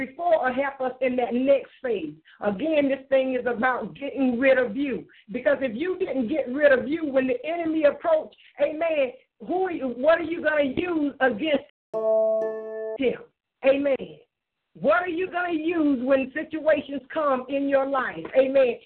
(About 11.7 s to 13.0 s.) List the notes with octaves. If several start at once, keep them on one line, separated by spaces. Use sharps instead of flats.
A3
A4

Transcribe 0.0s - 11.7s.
before will help us in that next phase. Again, this thing is about getting rid of you. Because if you didn't get rid of you when the enemy approached, amen, who are you, what are you going to use against